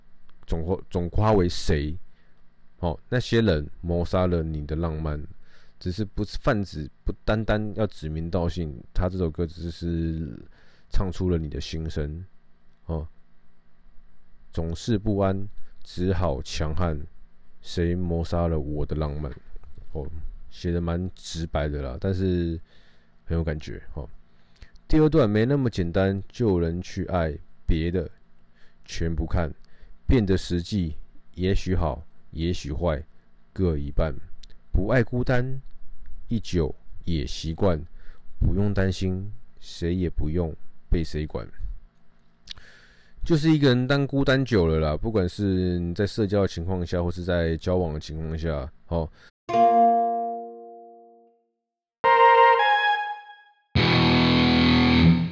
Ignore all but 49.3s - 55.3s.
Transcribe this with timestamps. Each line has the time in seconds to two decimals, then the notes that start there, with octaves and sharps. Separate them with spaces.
49.49 A#3 F4
52.04 A#4 C5
52.59 G#5
53.76 E2 B2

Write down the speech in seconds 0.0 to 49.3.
总总夸为谁？哦，那些人谋杀了你的浪漫，只是不是泛指，不单单要指名道姓。他这首歌只是唱出了你的心声哦，总是不安，只好强悍。谁谋杀了我的浪漫？哦，写的蛮直白的啦，但是很有感觉哦。第二段没那么简单，就能去爱别的，全不看，变得实际，也许好，也许坏，各一半。不爱孤单，一久也习惯，不用担心，谁也不用被谁管。就是一个人当孤单久了啦，不管是你在社交的情况下，或是在交往的情况下，哦，